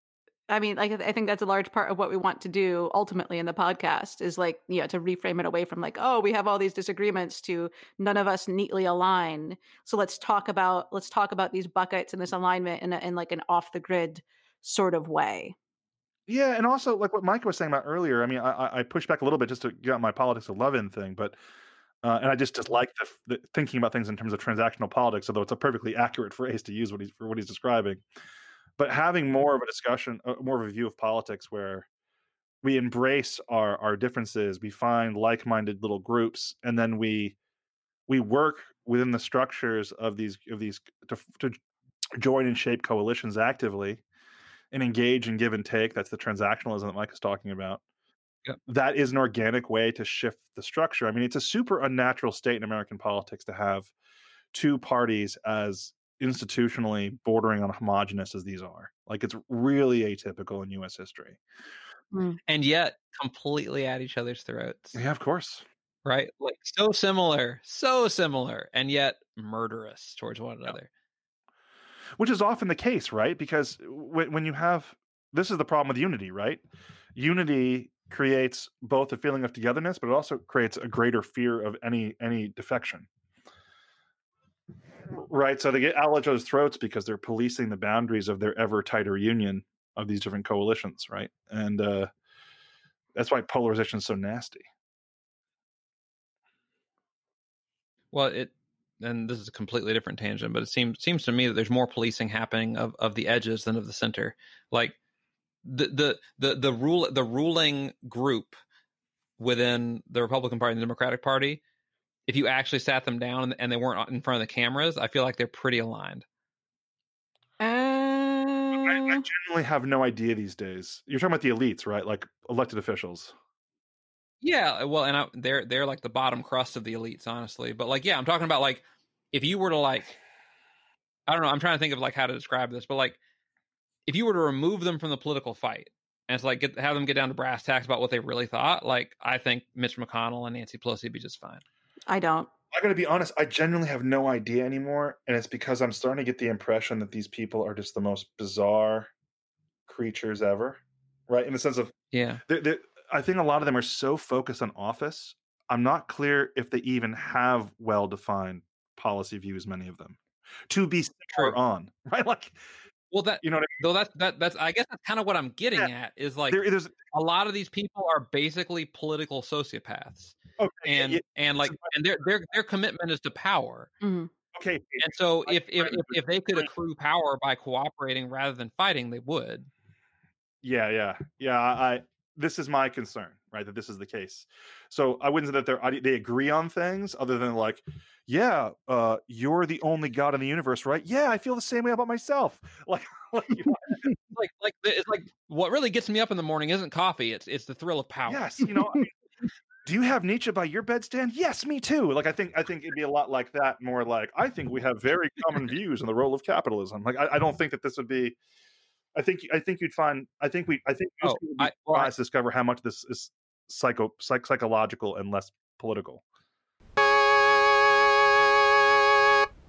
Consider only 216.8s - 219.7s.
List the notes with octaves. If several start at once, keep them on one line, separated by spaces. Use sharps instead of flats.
G#4 C#5